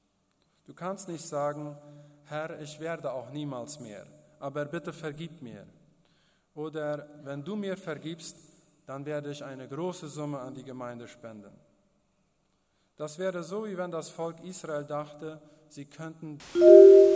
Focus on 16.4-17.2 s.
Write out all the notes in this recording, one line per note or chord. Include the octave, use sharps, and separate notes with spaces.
F4
D#5
G4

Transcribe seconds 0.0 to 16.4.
Du kannst nicht sagen, Herr, ich werde auch niemals mehr, aber bitte vergib mir. Oder wenn du mir vergibst, dann werde ich eine große Summe an die Gemeinde spenden. Das wäre so, wie wenn das Volk Israel dachte, sie könnten